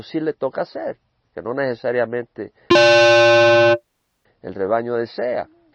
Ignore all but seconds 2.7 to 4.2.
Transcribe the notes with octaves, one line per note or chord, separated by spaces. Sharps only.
F4 D5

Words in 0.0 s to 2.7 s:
sí le toca hacer que no necesariamente